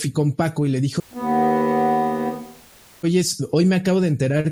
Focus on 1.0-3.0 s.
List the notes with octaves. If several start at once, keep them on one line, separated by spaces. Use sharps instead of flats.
D#2 B3